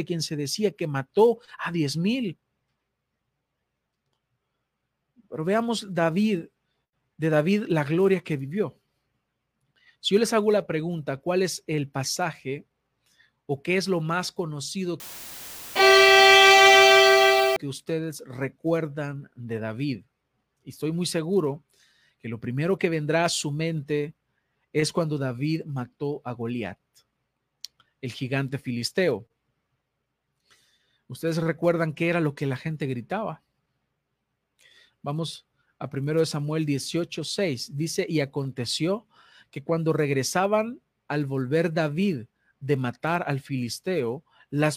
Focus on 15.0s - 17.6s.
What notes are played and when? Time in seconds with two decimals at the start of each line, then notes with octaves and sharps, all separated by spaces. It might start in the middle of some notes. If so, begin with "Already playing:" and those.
15.77 G4 E5